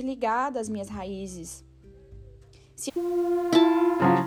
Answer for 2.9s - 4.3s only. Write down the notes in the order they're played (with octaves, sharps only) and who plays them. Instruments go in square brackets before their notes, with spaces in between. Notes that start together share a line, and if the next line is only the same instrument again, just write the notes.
[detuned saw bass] F4
[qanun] E4 A5
[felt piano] C#3 F3 F#3